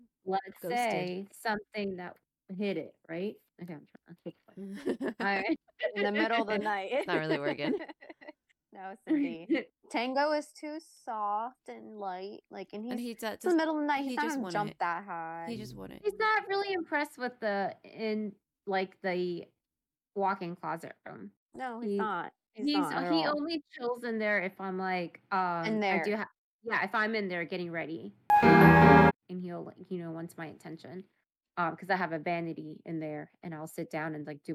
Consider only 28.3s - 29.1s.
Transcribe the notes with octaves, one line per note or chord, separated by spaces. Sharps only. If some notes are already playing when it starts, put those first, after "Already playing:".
Already playing: G#5
E3 G3 A#3
E2 G#5
C#3 G3 A#3